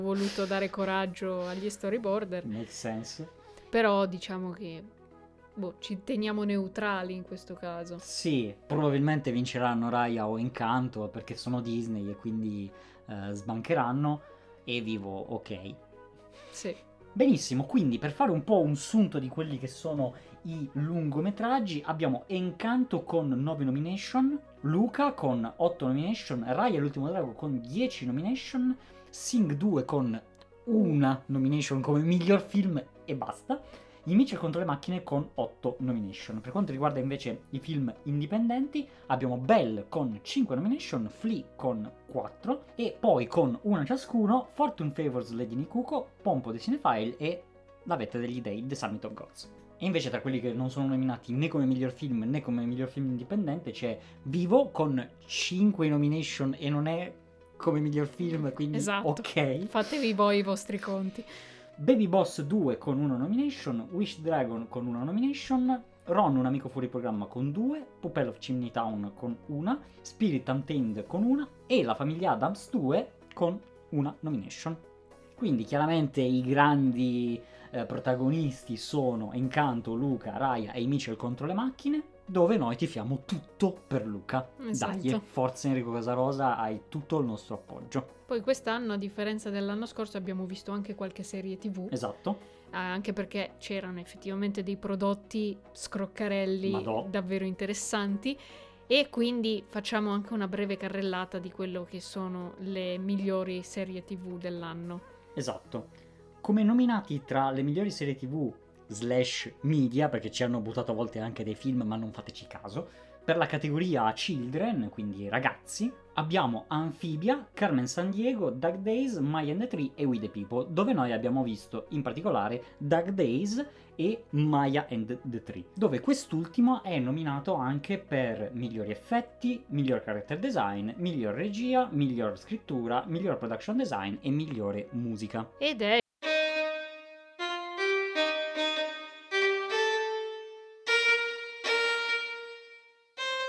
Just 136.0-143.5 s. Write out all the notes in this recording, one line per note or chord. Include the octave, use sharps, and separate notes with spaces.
D#4
F4
G4
D#4
D#4
G4
A4
A#4
A#4
C5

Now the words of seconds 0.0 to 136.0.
voluto dare coraggio agli storyboarder. Make sense. Però diciamo che boh, ci teniamo neutrali in questo caso. Sì, probabilmente vinceranno Raya o Encanto perché sono Disney e quindi eh, sbancheranno. E vivo, ok. Sì. Benissimo, quindi per fare un po' un sunto di quelli che sono i lungometraggi, abbiamo Encanto con 9 nomination, Luca con 8 nomination, Raya l'ultimo drago con 10 nomination, Sing 2 con una nomination come miglior film e basta, I Mitchell contro le macchine con 8 nomination. Per quanto riguarda invece i film indipendenti, abbiamo Belle con 5 nomination, Flea con 4 e poi con una ciascuno Fortune Favors Lady Nikuko, Pompo dei Cinephile e La vetta degli dei The Summit of Gods. E invece tra quelli che non sono nominati né come miglior film né come miglior film indipendente c'è Vivo con 5 nomination e non è come miglior film, quindi Esatto. ok. Fatevi voi i vostri conti. Baby Boss 2 con una nomination, Wish Dragon con una nomination, Ron un amico fuori programma con due, Pupel of Chimney Town con una, Spirit Untamed con una e la famiglia Adams 2 con una nomination. Quindi chiaramente i grandi eh, protagonisti sono Encanto, Luca, Raya e i Mitchell contro le macchine, dove noi tifiamo tutto per Luca. Esatto. Dai, forza Enrico Casarosa, hai tutto il nostro appoggio. Poi quest'anno, a differenza dell'anno scorso, abbiamo visto anche qualche serie TV, Esatto. eh, anche perché c'erano effettivamente dei prodotti scroccarelli Madò. davvero interessanti. E quindi facciamo anche una breve carrellata di quello che sono le migliori serie TV dell'anno. Esatto. Come nominati tra le migliori serie tv slash media, perché ci hanno buttato a volte anche dei film, ma non fateci caso, per la categoria children, quindi ragazzi, abbiamo Amphibia, Carmen San Diego, Doug Days, Maya and the Tree e We the People, dove noi abbiamo visto in particolare Doug Days e Maya and the Tree, dove quest'ultimo è nominato anche per migliori effetti, miglior character design, miglior regia, miglior scrittura, miglior production design e migliore musica. Ed è